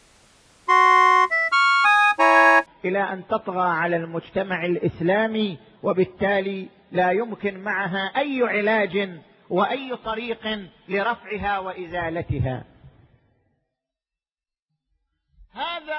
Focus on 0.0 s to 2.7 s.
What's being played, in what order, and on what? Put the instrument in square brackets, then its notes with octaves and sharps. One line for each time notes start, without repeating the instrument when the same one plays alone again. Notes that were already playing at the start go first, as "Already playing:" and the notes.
[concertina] F#4 C6
E5
C#6 F6
G#5 D#6
E4 C#5 G#5 A#5